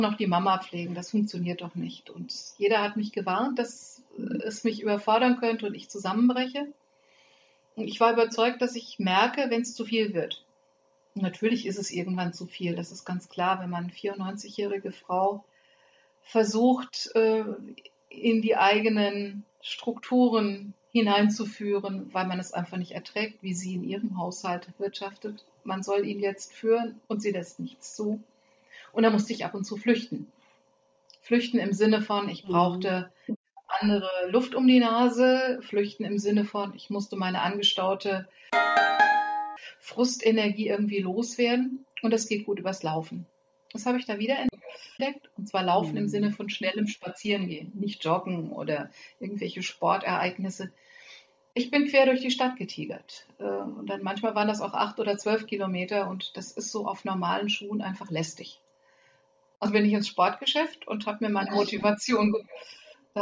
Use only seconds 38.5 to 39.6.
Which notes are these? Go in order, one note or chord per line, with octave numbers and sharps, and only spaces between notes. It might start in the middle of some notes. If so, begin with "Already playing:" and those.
D#4 G#4 D#5 F5
G5
G#5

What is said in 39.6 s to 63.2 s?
Frustenergie irgendwie loswerden und das geht gut übers Laufen. Das habe ich da wieder entdeckt und zwar Laufen mhm. im Sinne von schnellem Spazierengehen, nicht Joggen oder irgendwelche Sportereignisse. Ich bin quer durch die Stadt getigert. Äh, und dann manchmal waren das auch acht oder zwölf Kilometer und das ist so auf normalen Schuhen einfach lästig. Also bin ich ins Sportgeschäft und habe mir meine Motivation, da